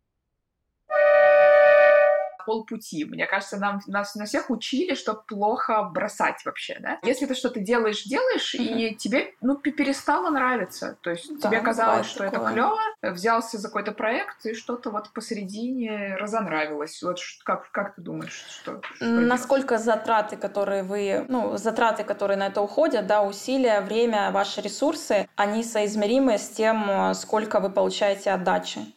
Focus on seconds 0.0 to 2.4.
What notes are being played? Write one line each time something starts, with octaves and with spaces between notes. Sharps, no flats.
D5 D#5 F#5